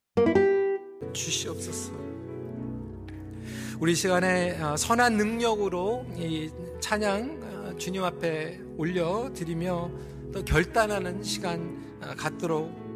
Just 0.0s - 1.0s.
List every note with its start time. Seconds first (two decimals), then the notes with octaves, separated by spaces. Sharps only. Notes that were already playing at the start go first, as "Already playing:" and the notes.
0.17 A#3
0.26 E4
0.35 G4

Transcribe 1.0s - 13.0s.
주시옵소서. 우리 시간에 어, 선한 능력으로 이 찬양 어, 주님 앞에 올려 드리며 또 결단하는 시간 어, 갖도록